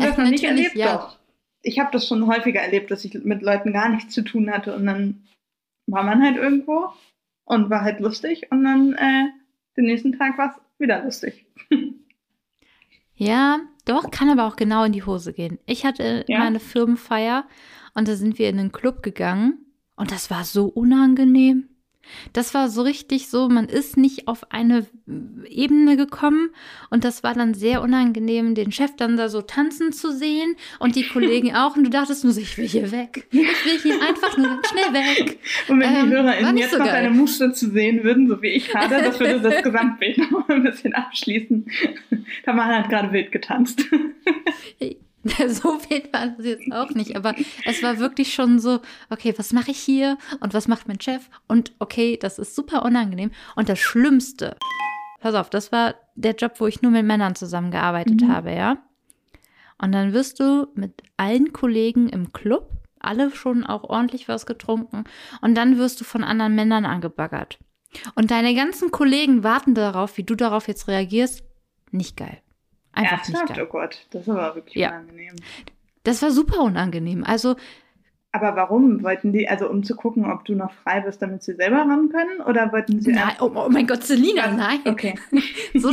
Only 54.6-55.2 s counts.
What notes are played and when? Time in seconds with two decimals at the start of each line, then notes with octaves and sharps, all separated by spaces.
54.61 C6
54.71 B6
54.80 G#5